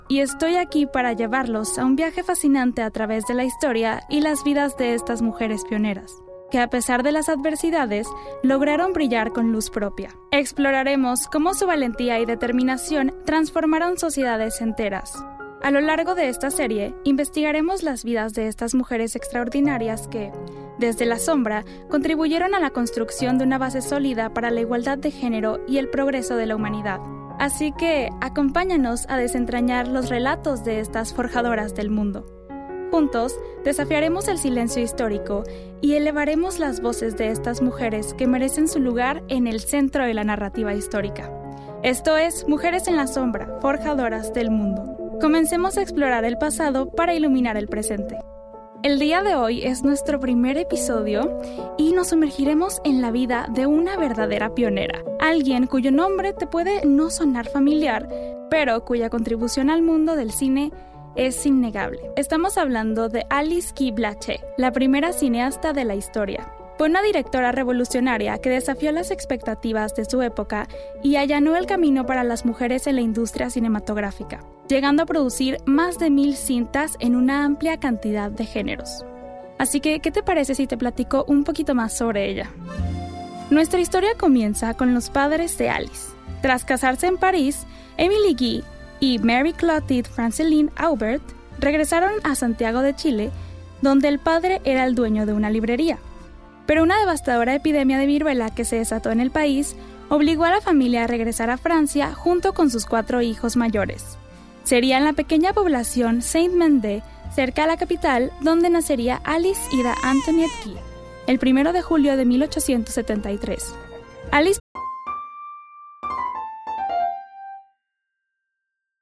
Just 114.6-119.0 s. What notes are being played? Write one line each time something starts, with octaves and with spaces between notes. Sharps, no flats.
C6
D6
D6
C6
B5
C6
A5
A5
G5
F5
G5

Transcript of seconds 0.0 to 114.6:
y estoy aquí para llevarlos a un viaje fascinante a través de la historia y las vidas de estas mujeres pioneras, que a pesar de las adversidades lograron brillar con luz propia. Exploraremos cómo su valentía y determinación transformaron sociedades enteras, a lo largo de esta serie, investigaremos las vidas de estas mujeres extraordinarias que, desde la sombra, contribuyeron a la construcción de una base sólida para la igualdad de género y el progreso de la humanidad. Así que, acompáñanos a desentrañar los relatos de estas forjadoras del mundo. Juntos, desafiaremos el silencio histórico y elevaremos las voces de estas mujeres que merecen su lugar en el centro de la narrativa histórica. Esto es Mujeres en la Sombra, Forjadoras del Mundo. Comencemos a explorar el pasado para iluminar el presente. El día de hoy es nuestro primer episodio y nos sumergiremos en la vida de una verdadera pionera, alguien cuyo nombre te puede no sonar familiar, pero cuya contribución al mundo del cine es innegable. Estamos hablando de Alice Guy Blaché, la primera cineasta de la historia. Fue una directora revolucionaria que desafió las expectativas de su época y allanó el camino para las mujeres en la industria cinematográfica, llegando a producir más de mil cintas en una amplia cantidad de géneros. Así que, ¿qué te parece si te platico un poquito más sobre ella? Nuestra historia comienza con los padres de Alice. Tras casarse en París, Emily Guy y Mary Clotilde Franceline Aubert regresaron a Santiago de Chile, donde el padre era el dueño de una librería. Pero una devastadora epidemia de viruela que se desató en el país obligó a la familia a regresar a Francia junto con sus cuatro hijos mayores. Sería en la pequeña población Saint-Mandé, cerca de la capital, donde nacería Alice Ida Antoniette Guy, el 1 de julio de 1873. Alice